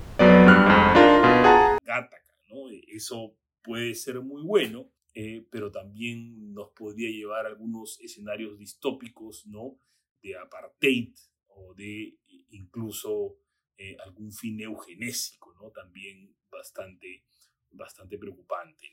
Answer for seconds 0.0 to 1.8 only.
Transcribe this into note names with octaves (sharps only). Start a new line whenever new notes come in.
F2 F#3 B3 D5
G2 G3 F6 F#6
F2 G#2
D4 D#4 F4 A#4
B2 F4
G#4 F#5 A5 A#5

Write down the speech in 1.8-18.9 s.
Gattaca, ¿no? Eso puede ser muy bueno, eh, pero también nos podría llevar a algunos escenarios distópicos, ¿no? De apartheid o de incluso eh, algún fin eugenésico, ¿no? También bastante, bastante preocupante,